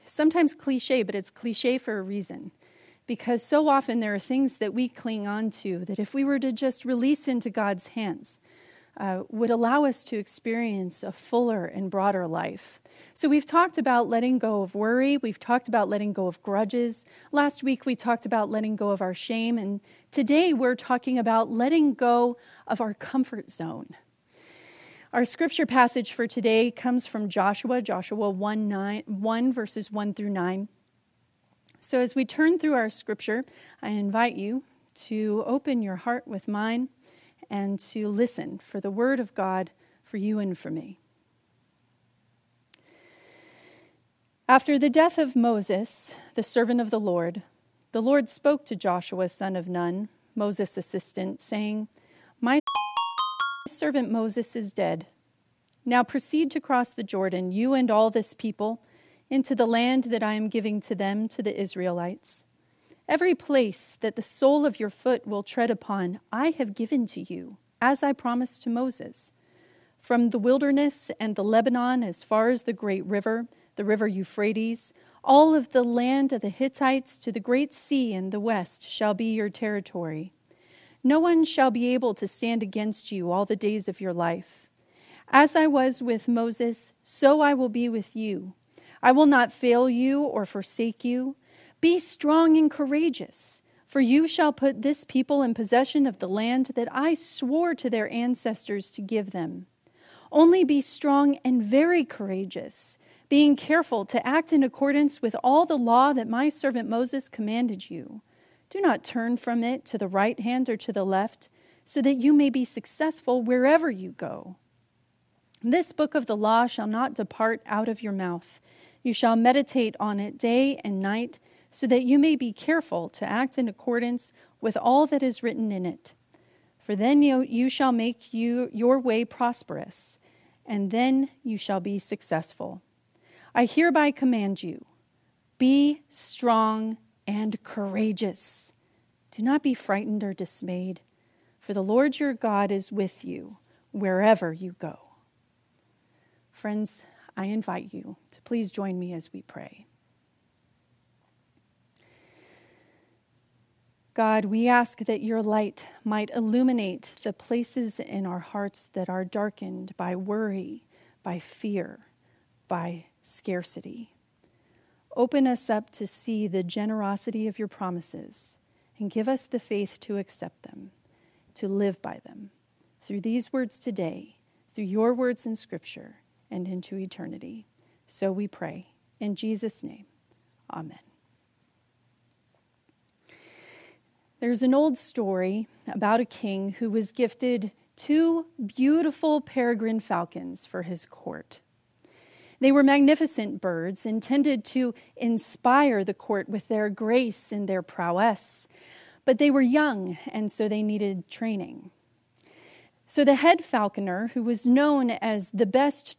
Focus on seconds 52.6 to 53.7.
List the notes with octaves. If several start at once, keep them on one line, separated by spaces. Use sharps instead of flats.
C#6
G#5 C6
A#5 C#6
C6 D#6
C#6 F6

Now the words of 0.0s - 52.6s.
sometimes cliche, but it's cliche for a reason. Because so often there are things that we cling on to that if we were to just release into God's hands, uh, would allow us to experience a fuller and broader life. So, we've talked about letting go of worry. We've talked about letting go of grudges. Last week, we talked about letting go of our shame. And today, we're talking about letting go of our comfort zone. Our scripture passage for today comes from Joshua, Joshua 1, 9, 1 verses 1 through 9. So, as we turn through our scripture, I invite you to open your heart with mine and to listen for the word of God for you and for me. After the death of Moses, the servant of the Lord, the Lord spoke to Joshua, son of Nun, Moses' assistant, saying, My